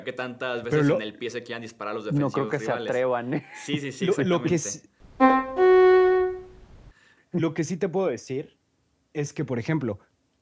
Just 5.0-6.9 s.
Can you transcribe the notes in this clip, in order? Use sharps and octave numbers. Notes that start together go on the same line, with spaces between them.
C4
F#4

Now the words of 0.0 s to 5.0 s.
qué tantas veces en el pie se quieran disparar los defensivos No creo que se atrevan. ¿eh? Sí, sí, sí, lo, que,